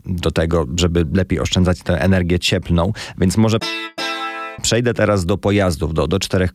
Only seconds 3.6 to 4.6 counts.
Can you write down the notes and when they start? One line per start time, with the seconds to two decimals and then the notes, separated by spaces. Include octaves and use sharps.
3.61 A3 E4
3.98 A3 C4 E4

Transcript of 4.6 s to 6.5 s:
przejdę teraz do pojazdów, do, do czterech